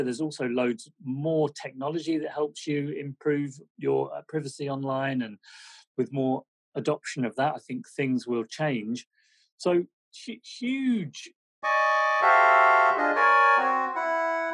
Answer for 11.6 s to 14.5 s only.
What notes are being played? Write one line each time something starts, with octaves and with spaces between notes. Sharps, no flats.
D5 D#5 G#5 C#6 D6
F#4 G4 A4 C5 E5 F5
D4 F4 G#4 D#5
A#4 C#5 D5 G#5
C4 F#4
E4 F#5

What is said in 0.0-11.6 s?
There's also loads more technology that helps you improve your uh, privacy online, and with more adoption of that, I think things will change. So huge